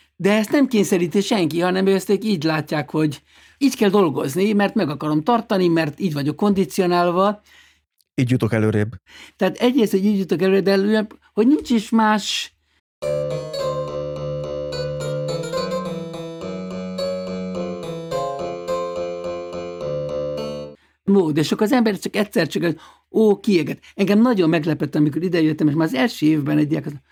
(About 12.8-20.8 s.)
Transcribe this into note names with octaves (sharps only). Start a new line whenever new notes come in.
D2 D5
D#3
C#5
D2 C5
D2
D2
D2
D2 B4
D2 A#4
E3 A4
A#4
C5
F#2 B4
C5
E3
E3
F#2
F#2
F#2 C#5
F#2
F2
E3
C#3 C5
F2
F2 C5
F2
F2
F2
D2
D2
A3